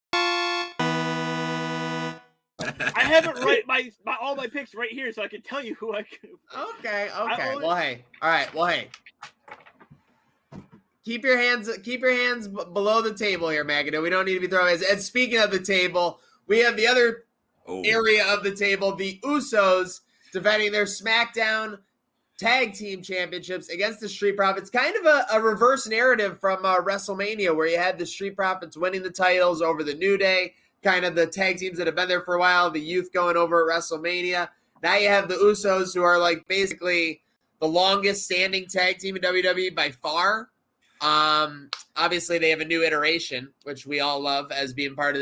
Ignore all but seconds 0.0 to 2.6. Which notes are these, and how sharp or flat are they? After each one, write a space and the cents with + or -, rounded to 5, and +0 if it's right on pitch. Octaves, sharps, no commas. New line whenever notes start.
F4 +0 A5 -5 C#6 +0
E3 -35 B3 +0 B4 +0